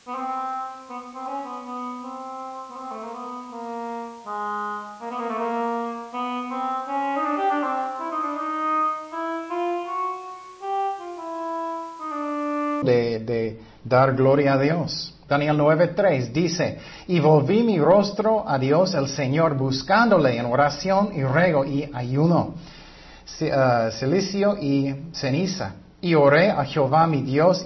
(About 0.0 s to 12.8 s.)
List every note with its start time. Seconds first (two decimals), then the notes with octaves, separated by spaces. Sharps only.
0.07 B3
0.15 C4
0.89 B3
1.15 C4
1.27 C#4
1.45 B3
1.64 B3
2.02 C4
2.70 B3
2.77 C4
2.91 A3
3.03 A#3
3.14 B3
3.51 A#3
4.26 G#3
5.01 A#3
5.11 B3
5.19 A#3
5.29 A3
5.39 A#3
6.13 B3
6.51 C4
6.87 C#4
7.16 D#4
7.25 D4
7.37 G4
7.51 D4
7.63 C4
8.00 E4
8.11 D#4
8.23 D4
8.36 D#4
9.12 E4
9.50 F4
9.86 F#4
10.62 G4
10.99 F4
11.17 E4
11.99 D#4
12.11 D4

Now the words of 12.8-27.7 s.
de, dar gloria a Dios. Daniel 9:3 dice, y volví mi rostro a Dios el Señor buscándole en oración y ruego y ayuno, uh, silicio y ceniza. Y oré a Jehová mi Dios,